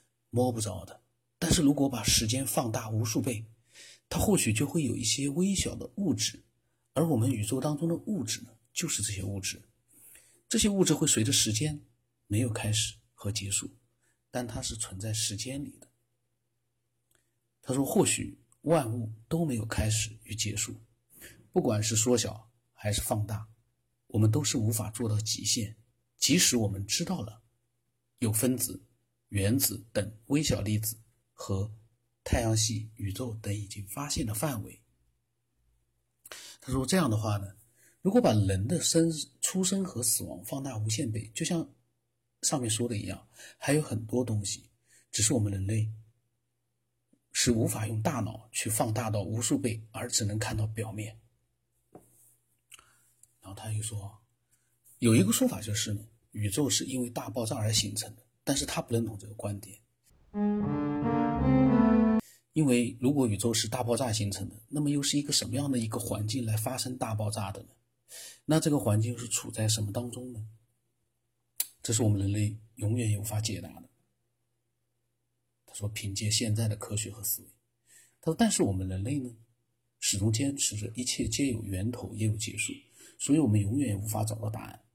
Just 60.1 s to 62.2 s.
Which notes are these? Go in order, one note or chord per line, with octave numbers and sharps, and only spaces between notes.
G#3
D3
D3 A#3
C#2 C4
A3 B3